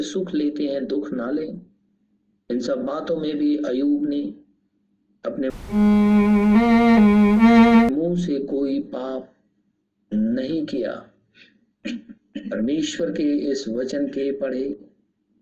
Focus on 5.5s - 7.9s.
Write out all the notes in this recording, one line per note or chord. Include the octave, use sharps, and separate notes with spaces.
G#3
A#3
G#3
A#3